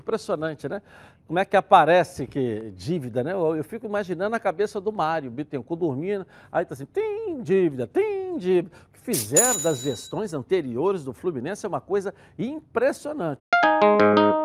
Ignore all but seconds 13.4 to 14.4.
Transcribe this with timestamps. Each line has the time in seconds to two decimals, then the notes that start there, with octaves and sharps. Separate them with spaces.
13.53 F5
13.63 D#4 G#5
13.82 G#3
14.00 G#2
14.17 D#4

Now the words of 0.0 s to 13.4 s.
impressionante, né? Como é que aparece que dívida, né? Eu, eu fico imaginando a cabeça do Mário Bittencourt dormindo, aí tá assim, tem dívida, tem dívida. O que fizeram das gestões anteriores do Fluminense é uma coisa impressionante.